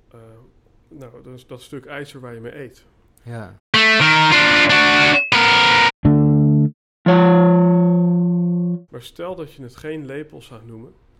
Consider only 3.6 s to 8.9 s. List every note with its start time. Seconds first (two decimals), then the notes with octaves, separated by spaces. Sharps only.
3.74 A3
4.01 D#3 A#4
4.32 D4 F4
4.70 D4 F#4
5.33 B3 A#4
6.05 D3 A3 D4
7.06 F3 C#5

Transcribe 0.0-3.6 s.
eh, nou, dat is dat stuk ijzer waar je mee eet. Ja.